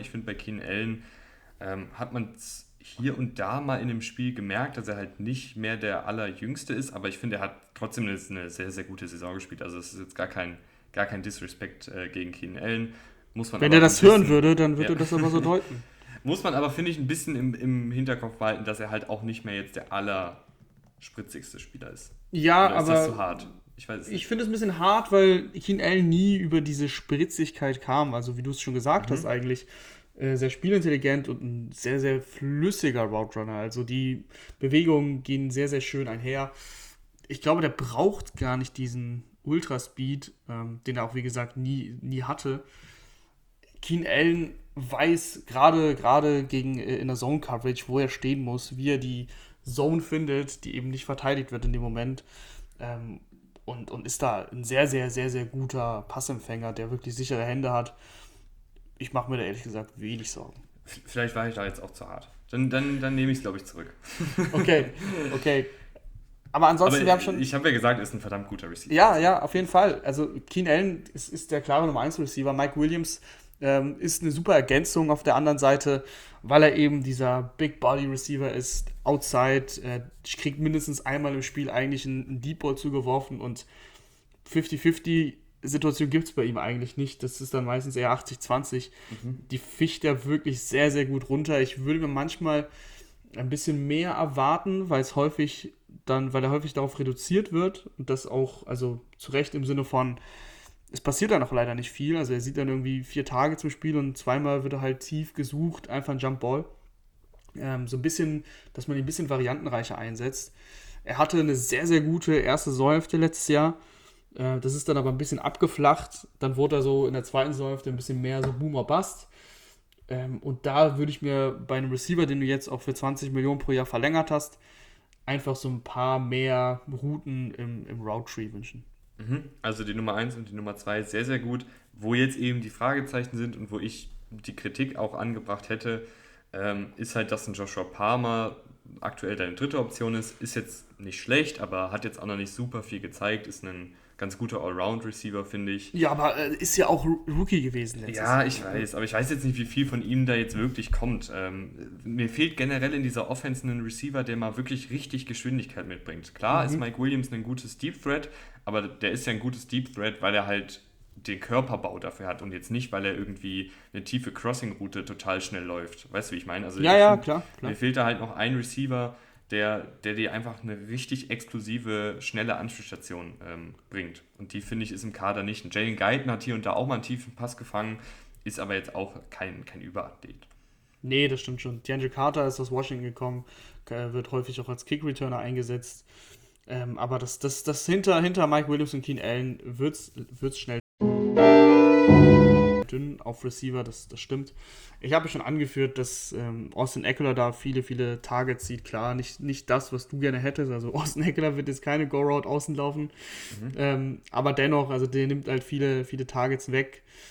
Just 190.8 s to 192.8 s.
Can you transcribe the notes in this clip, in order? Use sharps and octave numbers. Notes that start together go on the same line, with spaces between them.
B2 G#3
D4 G4 A#4 E5
B4
G1 D2 G#2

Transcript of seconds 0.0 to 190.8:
Ich finde, bei Keenan Allen ähm, hat man es hier und da mal in dem Spiel gemerkt, dass er halt nicht mehr der allerjüngste ist, aber ich finde, er hat trotzdem eine, eine sehr, sehr gute Saison gespielt. Also es ist jetzt gar kein gar kein Disrespect äh, gegen Keenan Allen. Muss man Wenn er das hören würde, dann würde ja. er das aber so deuten. Muss man aber, finde ich, ein bisschen im, im Hinterkopf behalten, dass er halt auch nicht mehr jetzt der allerspritzigste Spieler ist. Ja, Oder ist aber. Das zu hart? Ich, ich finde es ein bisschen hart, weil Keen Allen nie über diese Spritzigkeit kam. Also, wie du es schon gesagt mhm. hast, eigentlich äh, sehr spielintelligent und ein sehr, sehr flüssiger Route Runner. Also, die Bewegungen gehen sehr, sehr schön einher. Ich glaube, der braucht gar nicht diesen Ultraspeed, ähm, den er auch, wie gesagt, nie, nie hatte. Keen Allen weiß gerade gerade gegen äh, in der Zone Coverage, wo er stehen muss, wie er die Zone findet, die eben nicht verteidigt wird in dem Moment. Ähm, und, und ist da ein sehr, sehr, sehr, sehr guter Passempfänger, der wirklich sichere Hände hat. Ich mache mir da ehrlich gesagt wenig Sorgen. Vielleicht war ich da jetzt auch zu hart. Dann, dann, dann nehme ich es, glaube ich, zurück. Okay, okay. Aber ansonsten, Aber wir haben schon. Ich habe ja gesagt, ist ein verdammt guter Receiver. Ja, ja, auf jeden Fall. Also, Keen Allen ist, ist der klare Nummer 1 Receiver. Mike Williams ähm, ist eine super Ergänzung auf der anderen Seite, weil er eben dieser Big Body Receiver ist, outside, äh, kriegt mindestens einmal im Spiel eigentlich einen, einen Deep Ball zugeworfen und 50-50 Situation gibt es bei ihm eigentlich nicht. Das ist dann meistens eher 80-20. Mhm. Die ficht er wirklich sehr, sehr gut runter. Ich würde mir manchmal ein bisschen mehr erwarten, weil es häufig dann, weil er häufig darauf reduziert wird und das auch, also zu Recht im Sinne von, es passiert dann auch leider nicht viel. Also er sieht dann irgendwie vier Tage zum Spiel und zweimal wird er halt tief gesucht, einfach ein Jump Ball. Ähm, so ein bisschen, dass man ihn ein bisschen variantenreicher einsetzt. Er hatte eine sehr, sehr gute erste Säufte letztes Jahr. Äh, das ist dann aber ein bisschen abgeflacht. Dann wurde er so in der zweiten Säufte ein bisschen mehr so Boomer Bust. Ähm, und da würde ich mir bei einem Receiver, den du jetzt auch für 20 Millionen pro Jahr verlängert hast, einfach so ein paar mehr Routen im, im Route Tree wünschen. Mhm. Also die Nummer 1 und die Nummer 2 sehr, sehr gut. Wo jetzt eben die Fragezeichen sind und wo ich die Kritik auch angebracht hätte, ähm, ist halt, dass ein Joshua Palmer aktuell deine dritte Option ist. Ist jetzt nicht schlecht, aber hat jetzt auch noch nicht super viel gezeigt. Ist ein ganz guter Allround-Receiver, finde ich. Ja, aber äh, ist ja auch Rookie gewesen letztes Ja, Jahr. ich weiß, aber ich weiß jetzt nicht, wie viel von ihm da jetzt wirklich kommt. Ähm, mir fehlt generell in dieser Offense ein Receiver, der mal wirklich richtig Geschwindigkeit mitbringt. Klar mhm. ist Mike Williams ein gutes Deep Threat, aber der ist ja ein gutes Deep Threat, weil er halt den Körperbau dafür hat und jetzt nicht, weil er irgendwie eine tiefe Crossing-Route total schnell läuft. Weißt du, wie ich meine? Also ja, ja, find, klar, klar. Mir fehlt da halt noch ein Receiver, der, der dir einfach eine richtig exklusive, schnelle Anspielstation ähm, bringt. Und die, finde ich, ist im Kader nicht. Jalen Guyton hat hier und da auch mal einen tiefen Pass gefangen, ist aber jetzt auch kein, kein Überathlet. Nee, das stimmt schon. DeAndre Carter ist aus Washington gekommen, wird häufig auch als Kick-Returner eingesetzt. Ähm, aber das, das, das hinter, hinter Mike Williams und Keen Allen wird es schnell